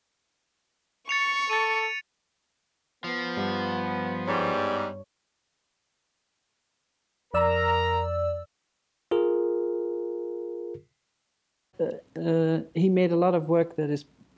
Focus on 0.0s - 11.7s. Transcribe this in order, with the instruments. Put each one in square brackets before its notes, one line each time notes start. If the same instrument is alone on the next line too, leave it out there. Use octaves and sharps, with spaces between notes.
[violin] C#6 [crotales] A6 C#7 F7
[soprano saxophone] A4 [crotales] A6 D#7
[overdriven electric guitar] F3 [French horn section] B3
[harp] G2
[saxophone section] G#2 G3 [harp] C#5
[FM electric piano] F2 D5 E6 [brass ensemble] A#4 A#5
[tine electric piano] F4 G#4 A#4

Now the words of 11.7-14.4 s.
Uh, uh, he made a lot of work that is